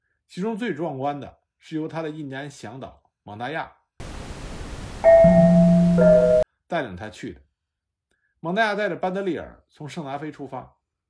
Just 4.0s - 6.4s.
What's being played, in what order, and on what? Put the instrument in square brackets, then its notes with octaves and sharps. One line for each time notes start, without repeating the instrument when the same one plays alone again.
[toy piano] E5 G5
[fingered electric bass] F3
[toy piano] B4 D#5